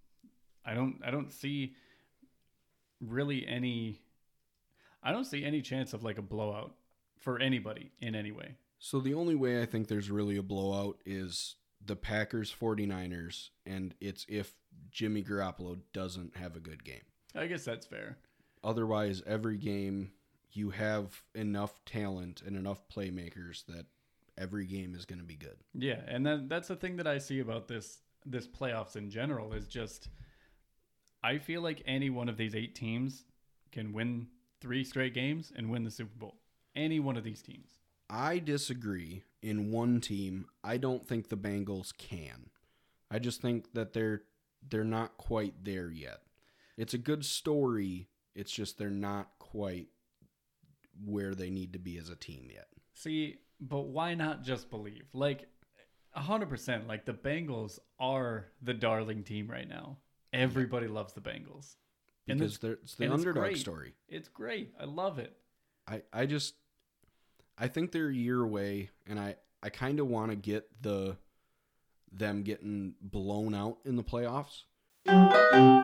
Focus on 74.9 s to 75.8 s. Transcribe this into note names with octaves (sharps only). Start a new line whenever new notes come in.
F#3 G4
B4 D#5
C3 G4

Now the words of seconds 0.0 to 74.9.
I don't I don't see really any I don't see any chance of like a blowout for anybody in any way. So the only way I think there's really a blowout is the Packers 49ers, and it's if Jimmy Garoppolo doesn't have a good game. I guess that's fair. Otherwise, every game you have enough talent and enough playmakers that every game is going to be good. Yeah, and then that's the thing that I see about this this playoffs in general is just I feel like any one of these eight teams can win three straight games and win the Super Bowl. Any one of these teams. I disagree in one team. I don't think the Bengals can. I just think that they're they're not quite there yet. It's a good story. It's just they're not quite where they need to be as a team yet. See, but why not just believe? Like, 100%, like the Bengals are the darling team right now. Everybody loves the Bengals. And Because it's- it's the and underdog great. story. It's great. I love it. I, I just I think they're a year away and I, I kind of want to get the them getting blown out in the playoffs